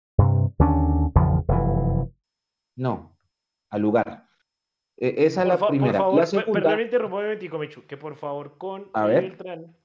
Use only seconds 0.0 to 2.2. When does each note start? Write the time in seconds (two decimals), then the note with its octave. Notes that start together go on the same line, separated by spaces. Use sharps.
0.18 G2 C3
0.59 D#2 D3 C#4 D4
1.16 G#1 E2 C#3 F3
1.48 F1 F#2 B2 E3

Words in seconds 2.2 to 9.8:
No, al lugar. E, esa es la primera. Por favor, la segunda... Perdón, interrumpo un Mechu, que por favor con a ver.